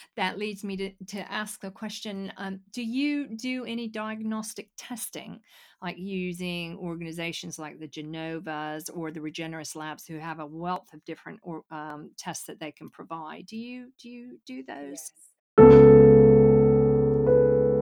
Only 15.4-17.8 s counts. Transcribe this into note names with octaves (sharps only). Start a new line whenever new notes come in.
C#2 C#3 G#3 B3 A4
B4